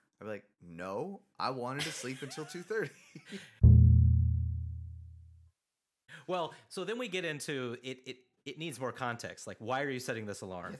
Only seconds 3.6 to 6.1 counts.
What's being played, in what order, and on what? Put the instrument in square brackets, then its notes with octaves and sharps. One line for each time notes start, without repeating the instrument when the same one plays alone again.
[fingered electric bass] E2 A#2 G#3